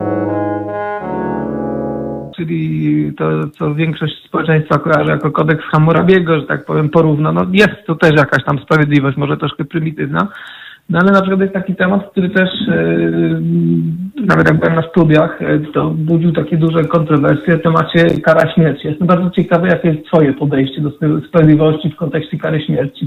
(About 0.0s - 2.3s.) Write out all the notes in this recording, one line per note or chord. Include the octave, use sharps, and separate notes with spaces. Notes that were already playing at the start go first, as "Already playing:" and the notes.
Already playing: G#2 E3 F#3
G#3
G#3
D2 C#3 E3 F#3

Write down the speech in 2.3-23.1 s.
Czyli to, co większość społeczeństwa kojarzy jako kodeks Hammurabiego, że tak powiem, porówno. No jest to też jakaś tam sprawiedliwość, może troszkę prymitywna. No ale na przykład jest taki temat, który też e, nawet jak byłem na studiach, e, to budził takie duże kontrowersje w temacie kara śmierci. Jestem bardzo ciekawy, jakie jest twoje podejście do spra- sprawiedliwości w kontekście kary śmierci.